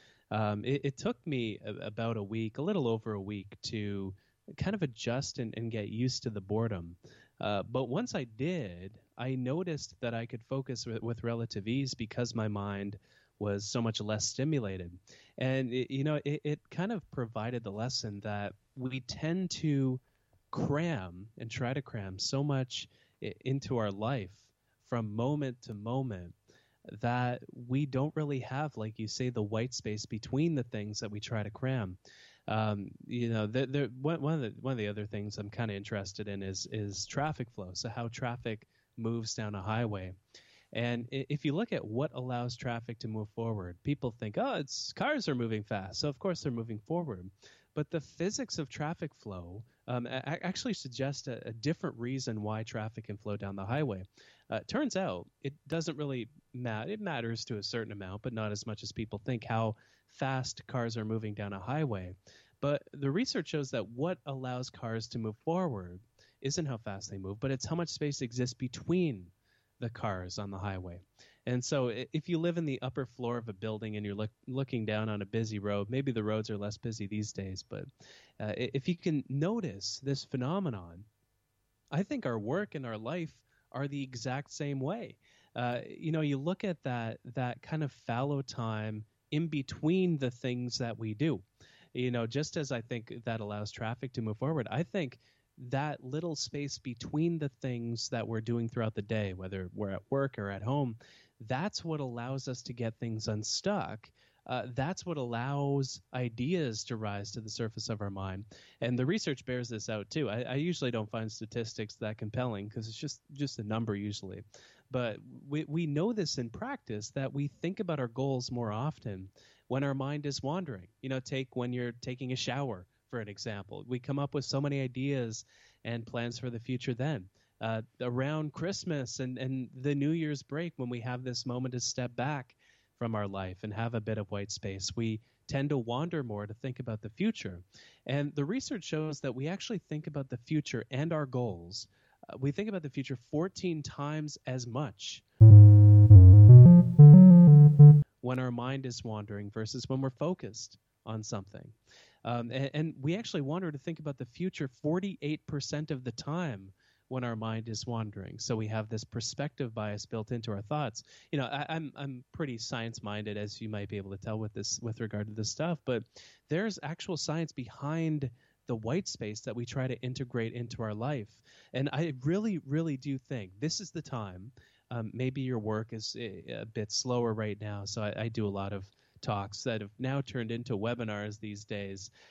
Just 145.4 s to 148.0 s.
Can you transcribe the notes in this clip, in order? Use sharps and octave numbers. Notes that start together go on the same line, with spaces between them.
A2
G#2
G#2
F#2
G#2
B2
F3
D3
F#3
F3
D3
D3